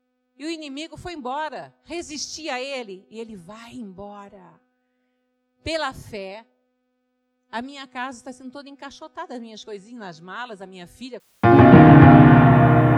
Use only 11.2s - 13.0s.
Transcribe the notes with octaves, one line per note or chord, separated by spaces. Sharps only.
A#2
C#3
B1 B2
D#2 D#3
C#2 C#3
B1 B2